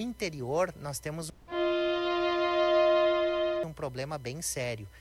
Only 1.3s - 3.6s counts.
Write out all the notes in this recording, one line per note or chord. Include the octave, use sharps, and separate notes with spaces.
F4 D#5